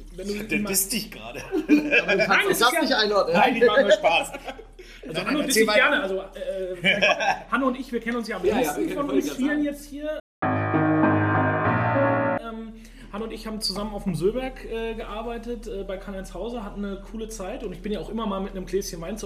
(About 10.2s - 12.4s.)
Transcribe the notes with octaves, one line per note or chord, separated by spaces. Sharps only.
G#1
D#3
G#2
G#1
A#1
C#4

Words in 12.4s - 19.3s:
Ähm, Hanno und ich haben zusammen auf dem Söberg äh, gearbeitet, äh, bei Karl-Heinz Hauser, hatten eine coole Zeit und ich bin ja auch immer mal mit einem Gläschen Wein zu